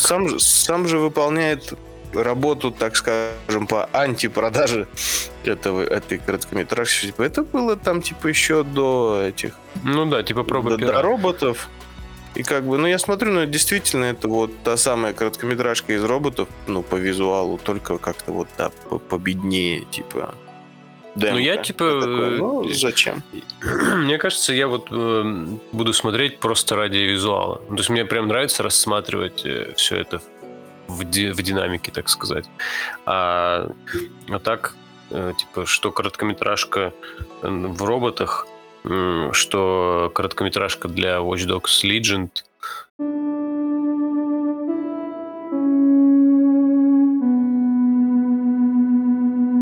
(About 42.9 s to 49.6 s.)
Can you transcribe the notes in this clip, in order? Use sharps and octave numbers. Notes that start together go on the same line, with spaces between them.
D4
E4
E4
C#4
B3